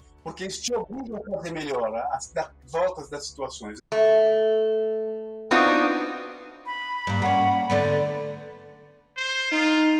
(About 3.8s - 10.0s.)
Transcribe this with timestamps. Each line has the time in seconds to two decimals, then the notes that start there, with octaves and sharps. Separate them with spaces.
3.92 A3
5.51 B3 C4 D4 D#4 F4 F#4
6.66 B5
7.07 G2 A#3
7.22 A#3 C#4 F#5
7.70 D3 A3 B3 D5
9.17 C5
9.51 D#4 F4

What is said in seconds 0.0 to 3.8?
Porque isso te obriga a fazer melhor, as voltas das situações.